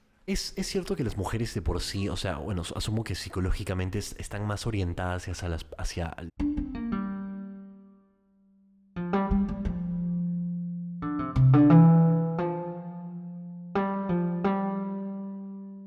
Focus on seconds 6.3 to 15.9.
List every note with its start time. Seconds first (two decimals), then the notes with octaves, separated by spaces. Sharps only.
6.40 D4
6.57 C4
6.75 A#3
6.92 G3
8.96 F3
9.13 G3
9.31 G3
9.48 G3
9.65 F3
11.02 D3
11.19 C3
11.36 C3
11.53 D3
11.70 E3
12.38 F3
13.75 G3
14.09 F3
14.44 G3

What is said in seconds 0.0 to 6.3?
¿Es, ¿Es, cierto que las mujeres de por sí, o sea, bueno, asumo que psicológicamente están más orientadas hacia, las, hacia